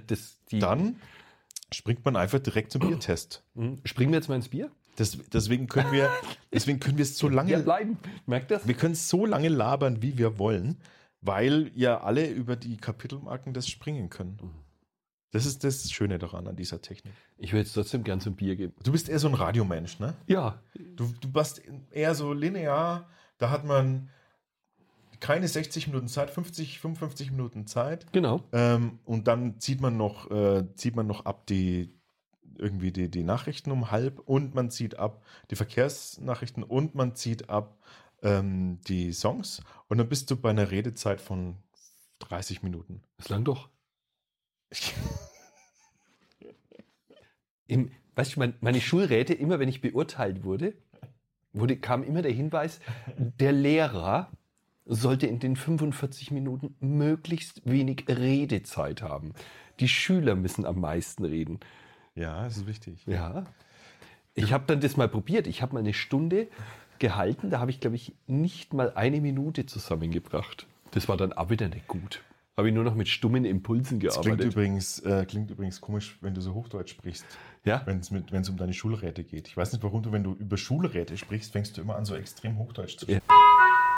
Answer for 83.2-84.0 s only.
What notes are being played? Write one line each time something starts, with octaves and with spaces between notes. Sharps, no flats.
G#4 B5
F#4